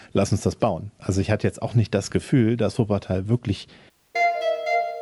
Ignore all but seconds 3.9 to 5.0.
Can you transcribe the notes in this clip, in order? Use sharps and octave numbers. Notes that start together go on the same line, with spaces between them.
A#4 F5
D#5
E5
D#5
F5
A#4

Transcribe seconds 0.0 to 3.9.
lass uns das bauen. Also ich hatte jetzt auch nicht das Gefühl, dass Wuppertal wirklich